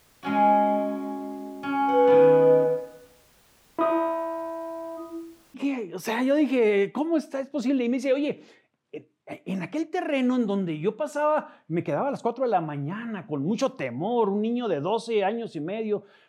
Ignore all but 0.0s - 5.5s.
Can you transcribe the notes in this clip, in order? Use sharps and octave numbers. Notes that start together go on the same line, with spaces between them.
G#3 C#4 F#4
C#4
B4 F#5
D#3 B3
E4 D#6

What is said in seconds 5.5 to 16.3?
¿Qué? O sea, yo dije, ¿cómo está? es posible? Y me dice, oye, en aquel terreno en donde yo pasaba, me quedaba a las 4 de la mañana con mucho temor, un niño de 12 años y medio,